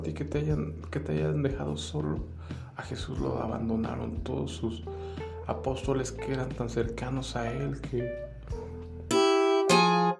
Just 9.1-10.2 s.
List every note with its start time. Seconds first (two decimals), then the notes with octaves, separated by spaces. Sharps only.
9.11 E4 G4
9.69 F3 G#4 G#5